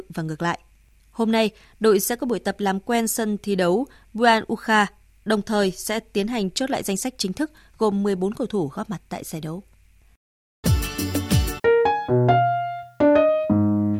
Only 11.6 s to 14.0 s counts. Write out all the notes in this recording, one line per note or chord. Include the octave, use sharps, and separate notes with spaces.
A#4
G#5
B2
F5
D4
D#5
G#2